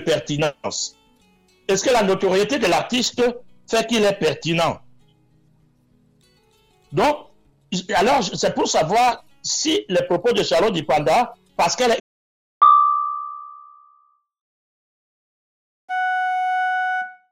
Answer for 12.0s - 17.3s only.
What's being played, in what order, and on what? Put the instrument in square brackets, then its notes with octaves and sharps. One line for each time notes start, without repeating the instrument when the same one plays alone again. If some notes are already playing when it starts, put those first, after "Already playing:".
[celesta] D6 D#6
[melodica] F#5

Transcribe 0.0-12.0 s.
pertinence? Est-ce que la notoriété de l'artiste fait qu'il est pertinent? Donc, alors, c'est pour savoir si les propos de Charlotte Dipanda, parce qu'elle est